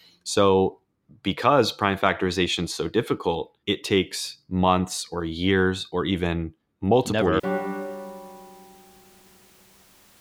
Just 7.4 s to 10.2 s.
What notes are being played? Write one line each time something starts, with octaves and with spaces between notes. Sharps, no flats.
F#3 G3 D4 F#4